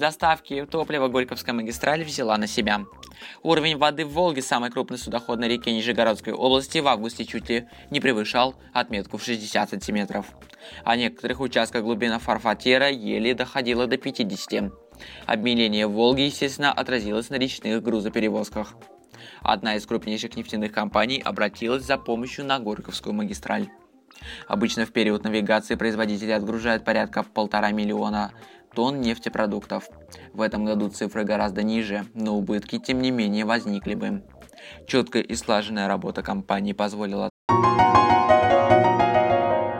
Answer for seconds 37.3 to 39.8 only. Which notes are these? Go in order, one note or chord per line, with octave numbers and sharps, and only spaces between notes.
A#2 F#3 A#5 C#6
G#5 C6
F#5 A#5
G#5 C6
F#5 A#5
D#5 F#5
F#5
C#5 F5
A#2 F#3 D#5 F#5
F#5 A#5
F5 G#5
D#5 F#5
C#5 F5
F5
C5 D#5